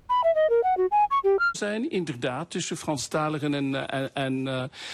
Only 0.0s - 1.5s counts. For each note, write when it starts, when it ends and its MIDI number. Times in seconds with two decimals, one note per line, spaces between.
0.09 0.22 83
0.24 0.34 76
0.35 0.50 75
0.50 0.63 70
0.63 0.77 78
0.77 0.86 66
0.91 1.04 80
1.11 1.19 85
1.24 1.39 67
1.39 1.48 89